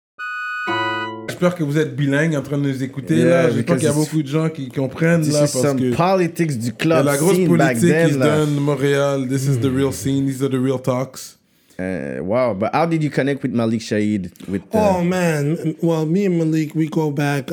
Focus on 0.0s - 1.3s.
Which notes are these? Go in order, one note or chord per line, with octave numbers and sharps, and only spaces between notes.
D#6 F#6
A2 F4 F#5 B5